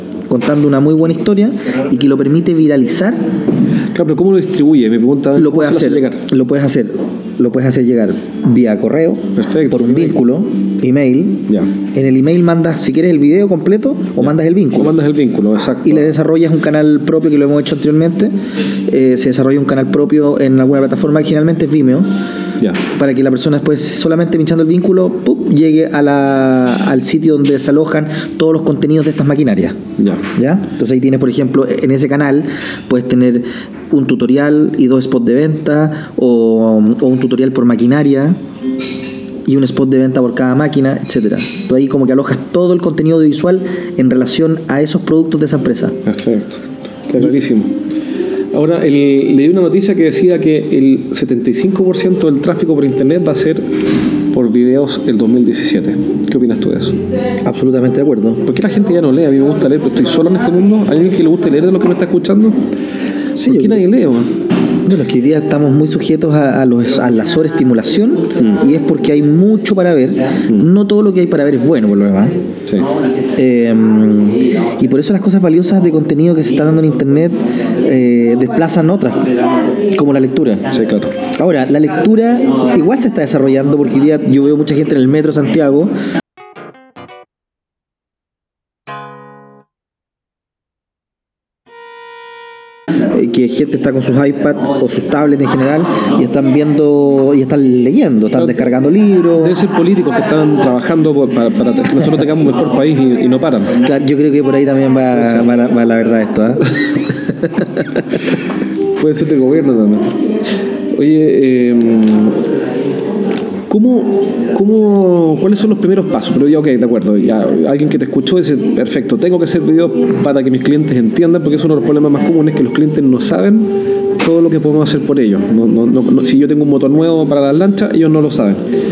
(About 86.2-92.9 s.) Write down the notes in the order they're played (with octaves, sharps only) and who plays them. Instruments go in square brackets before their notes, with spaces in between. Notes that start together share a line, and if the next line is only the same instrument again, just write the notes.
[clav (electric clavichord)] F#4 G#4
D3 F3 G#3 A#3 G4
C4
F#2 B2 F4 D5
F#4 B4 D5
[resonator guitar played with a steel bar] C#3 G#3 B4
[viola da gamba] A#4 B4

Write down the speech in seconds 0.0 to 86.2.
contando una muy buena historia y que lo permite viralizar Claro, pero ¿cómo lo distribuye? Me preguntan. lo ¿cómo puedes hacer, lo puedes hacer, lo puedes hacer llegar vía correo, Perfecto. por un vínculo, email. Ya. En el email mandas si quieres el video completo o mandas el ¿Cómo vínculo. mandas el vínculo? Exacto. Y le desarrollas un canal propio que lo hemos hecho anteriormente. Eh, se desarrolla un canal propio en alguna plataforma que generalmente es Vimeo. Ya. Para que la persona después, solamente pinchando el vínculo, ¡pup! llegue a la, al sitio donde se alojan todos los contenidos de estas maquinarias. Ya. ¿Ya? Entonces ahí tienes, por ejemplo, en ese canal puedes tener un tutorial y dos spots de venta o, o un tutorial por maquinaria y un spot de venta por cada máquina, etcétera. Tú ahí como que alojas todo el contenido audiovisual en relación a esos productos de esa empresa. Perfecto. Clarísimo. Ahora, el, leí una noticia que decía que el 75% del tráfico por internet va a ser por videos el 2017. ¿Qué opinas tú de eso? Absolutamente de acuerdo. ¿Por qué la gente ya no lee? A mí me gusta leer, pero estoy solo en este mundo. ¿Hay alguien que le guste leer de lo que me está escuchando? Sí, ¿Por qué nadie lee? man? Bueno, es que hoy día estamos muy sujetos a, a los, a la sobreestimulación y es porque hay mucho para ver. No todo lo que hay para ver es bueno, por lo demás. Sí. Eh, y por eso las cosas valiosas de contenido que se están dando en Internet eh, desplazan otras, como la lectura. Sí, claro. Ahora, la lectura igual se está desarrollando porque hoy día yo veo mucha gente en el metro Santiago,